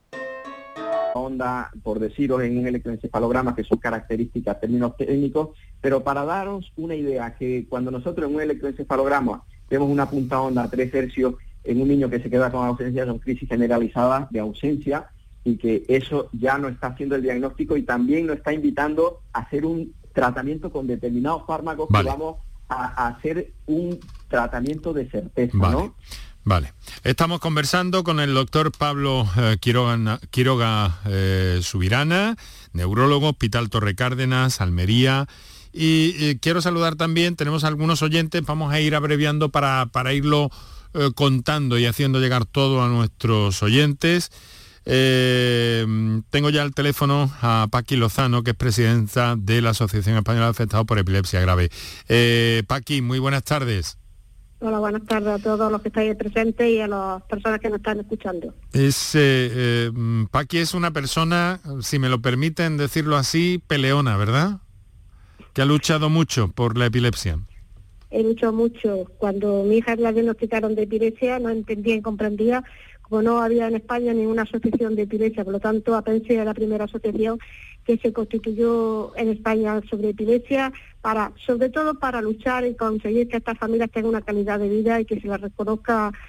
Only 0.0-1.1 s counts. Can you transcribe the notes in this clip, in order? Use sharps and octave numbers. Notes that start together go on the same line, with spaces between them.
C4 C5
C#4 C#5
A2 A3 C#4 D#4 D#5
F#4 F#5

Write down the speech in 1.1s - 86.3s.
onda, por deciros, en un electroencefalograma, que son características, términos técnicos, pero para daros una idea, que cuando nosotros en un electroencefalograma vemos una punta onda a 3 hercios en un niño que se queda con ausencia, son crisis generalizadas de ausencia, y que eso ya no está haciendo el diagnóstico y también nos está invitando a hacer un tratamiento con determinados fármacos que vamos a, hacer un tratamiento de certeza, ¿no? Vale. Estamos conversando con el doctor Pablo eh, Quiroga, eh, Subirana, neurólogo, Hospital Torre Cárdenas, Almería. Y quiero saludar también, tenemos algunos oyentes, vamos a ir abreviando para, para irlo eh, contando y haciendo llegar todo a nuestros oyentes. tengo ya el teléfono a Paqui Lozano, que es presidenta de la Asociación Española de Afectados por Epilepsia Grave. Paqui, muy buenas tardes. Hola, buenas tardes a todos los que estáis presentes y a las personas que nos están escuchando. Es, eh, eh, Paqui es una persona, si me lo permiten decirlo así, peleona, ¿verdad? Que ha luchado mucho por la epilepsia. He luchado mucho. Cuando mi hija la diagnosticaron de epilepsia, no entendía y comprendía como no había en España ninguna asociación de epilepsia, por lo tanto, apenas era la primera asociación que se constituyó en España sobre epilepsia, para, sobre todo para luchar y conseguir que estas familias tengan una calidad de vida y que se les reconozca,